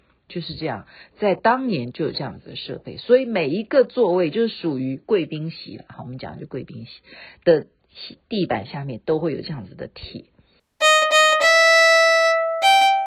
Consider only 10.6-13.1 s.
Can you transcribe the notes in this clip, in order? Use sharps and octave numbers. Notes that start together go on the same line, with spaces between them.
D#5
D#5
E5
G5